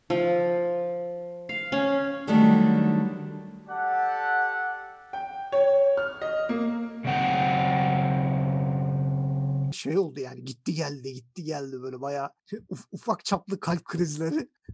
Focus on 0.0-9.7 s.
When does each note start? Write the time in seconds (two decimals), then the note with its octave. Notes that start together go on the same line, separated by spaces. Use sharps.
0.10 F3
1.49 F5
1.72 C#4
2.27 D3 D#3 F#3 G3 A3 D4
3.68 G4 A4 D5 F#5
5.13 G5
5.52 C#5
5.97 F6
6.22 D#5
6.49 A#3
7.05 C#3 F#3 C4 F#5 G5